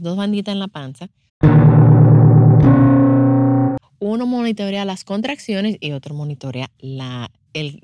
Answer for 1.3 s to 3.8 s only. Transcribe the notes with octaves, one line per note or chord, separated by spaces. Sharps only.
A#2 D3 D#3
B2 C4 C#4